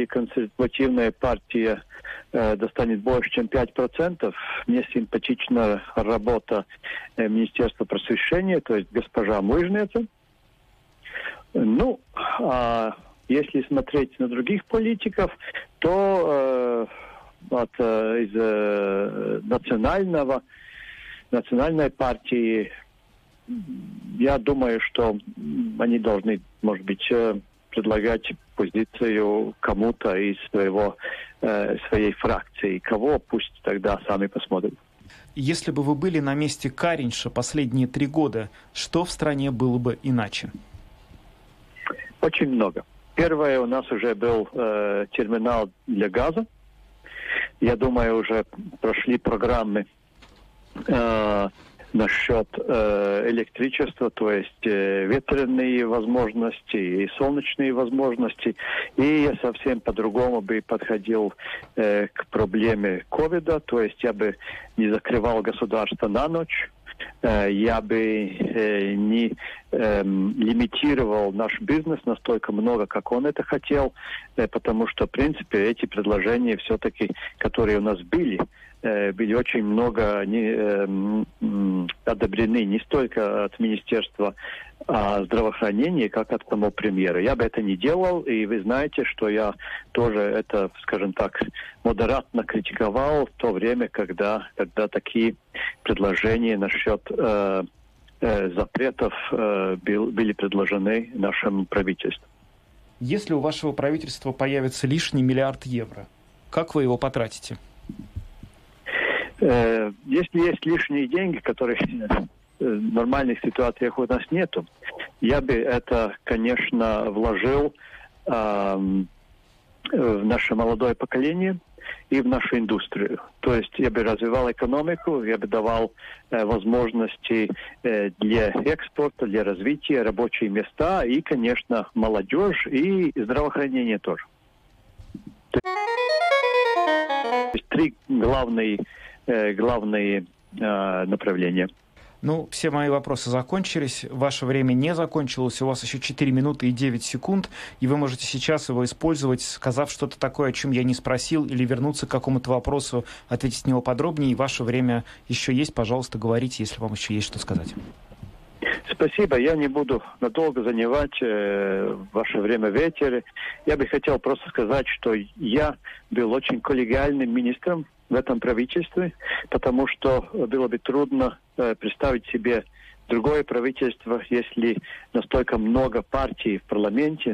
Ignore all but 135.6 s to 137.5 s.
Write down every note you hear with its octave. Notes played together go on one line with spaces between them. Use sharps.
F#4
G#4
A#4
B4
D#5
F5
C#5
B4
B4
A#4
F4
D#4
C#4
A#3
B3